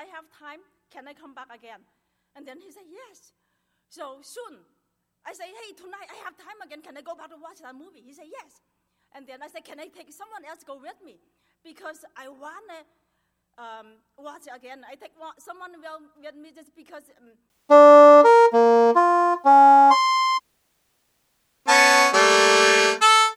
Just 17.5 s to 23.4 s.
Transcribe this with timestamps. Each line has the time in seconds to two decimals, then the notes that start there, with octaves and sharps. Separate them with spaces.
17.70 D4
18.24 A#4
18.53 A#3
18.95 F4
19.45 C#4
19.90 C6
21.68 B3 C#4 A5
22.14 G3 A3 A#3
23.02 A4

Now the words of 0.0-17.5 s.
I have time, can I come back again? And then he said, Yes. So soon, I said, Hey, tonight I have time again. Can I go back to watch that movie? He said, Yes. And then I said, Can I take someone else go with me? Because I want to um, watch again. I take one, someone will with me just because um,